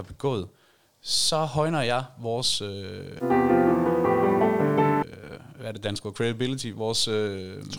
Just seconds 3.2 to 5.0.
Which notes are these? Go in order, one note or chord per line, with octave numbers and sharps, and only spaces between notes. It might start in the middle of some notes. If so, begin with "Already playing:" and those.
Already playing: C3 B3 F4
E2 G4
F3 F4
E3
B3
A2 G4
G3
A3
D3
D3 A4